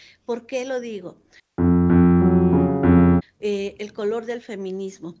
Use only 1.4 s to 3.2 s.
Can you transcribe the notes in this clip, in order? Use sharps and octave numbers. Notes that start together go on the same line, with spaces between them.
F2
F2
F#3
C#3
F2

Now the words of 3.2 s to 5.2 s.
Eh, el color del feminismo.